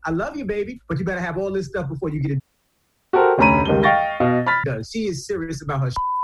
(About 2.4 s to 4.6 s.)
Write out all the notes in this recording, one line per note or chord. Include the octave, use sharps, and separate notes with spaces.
F#4 G4 A4 A#4 C5
F1 D2 C#4 A#5 B5 D#7
C#2 D#3 G3 G7
D#5 F5 G5 C#6 A6 A#6
B2 D#5 F5
B5 F6 A6 B6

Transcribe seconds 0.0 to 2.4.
I love you, baby, but you better have all this stuff before you get it